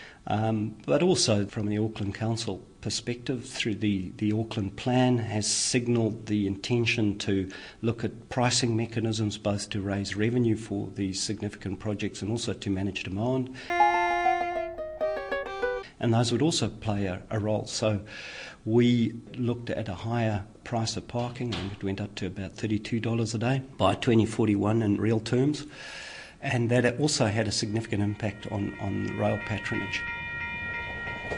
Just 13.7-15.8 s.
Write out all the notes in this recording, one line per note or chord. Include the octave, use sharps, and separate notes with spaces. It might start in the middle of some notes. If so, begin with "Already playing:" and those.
Already playing: F4
G#5
A5
G#5
F#5
F5
E5
D#5
G4 D#5
C#5
C#5
G4 C5
B4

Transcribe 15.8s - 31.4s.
and those would also play a, a role. So we looked at a higher price of parking, and it went up to about $32 a day by 2041 in real terms, and that also had a significant impact on, on rail patronage.